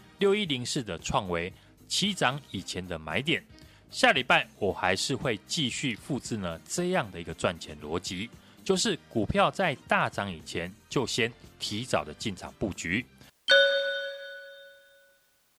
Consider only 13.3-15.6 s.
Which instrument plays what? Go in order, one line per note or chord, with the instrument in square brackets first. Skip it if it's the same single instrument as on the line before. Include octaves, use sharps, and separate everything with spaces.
[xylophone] C#5 F#6 G7